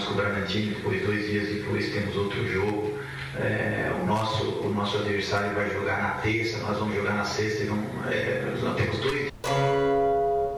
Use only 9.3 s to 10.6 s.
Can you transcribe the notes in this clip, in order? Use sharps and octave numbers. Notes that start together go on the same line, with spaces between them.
C#3 F3 B4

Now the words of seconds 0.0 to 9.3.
com o Bragantino, depois dois dias depois temos outro jogo. É, o, nosso, o nosso adversário vai jogar na terça, nós vamos jogar na sexta, vamos, é, nós temos dois